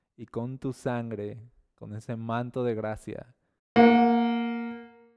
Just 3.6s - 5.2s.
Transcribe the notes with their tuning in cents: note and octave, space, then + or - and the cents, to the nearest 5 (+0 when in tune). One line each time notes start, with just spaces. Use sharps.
A#3 +0 F#5 -35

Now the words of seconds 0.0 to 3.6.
y con tu sangre, con ese manto de gracia,